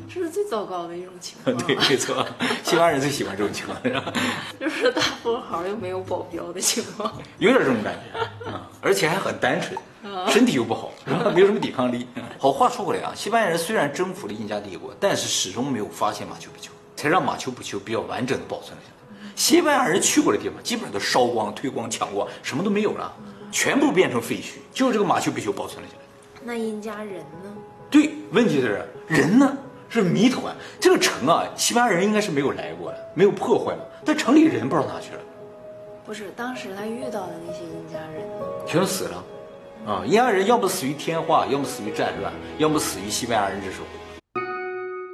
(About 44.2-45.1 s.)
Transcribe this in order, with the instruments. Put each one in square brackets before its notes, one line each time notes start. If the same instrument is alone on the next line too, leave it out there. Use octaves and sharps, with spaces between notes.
[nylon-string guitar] F#4 [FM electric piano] D#6 C#7